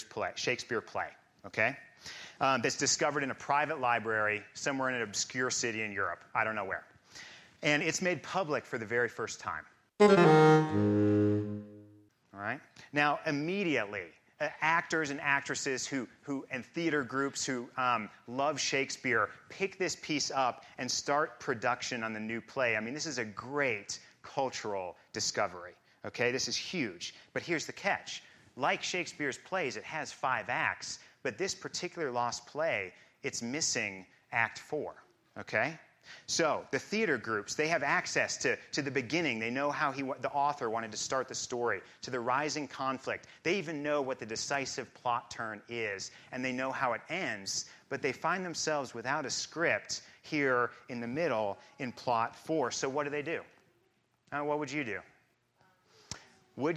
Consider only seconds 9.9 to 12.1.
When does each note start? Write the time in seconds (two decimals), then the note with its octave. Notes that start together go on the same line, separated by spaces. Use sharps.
10.00 G#3
10.08 G3
10.17 F3
10.25 D#3
10.72 G#2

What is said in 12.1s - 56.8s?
All right? Now, immediately, actors and actresses who, who and theater groups who um, love Shakespeare pick this piece up and start production on the new play. I mean, this is a great cultural discovery. Okay, this is huge. But here's the catch like Shakespeare's plays, it has five acts, but this particular lost play, it's missing act four. Okay? So, the theater groups, they have access to, to the beginning. They know how he, the author wanted to start the story, to the rising conflict. They even know what the decisive plot turn is, and they know how it ends. But they find themselves without a script here in the middle in plot four. So, what do they do? Uh, what would you do? Would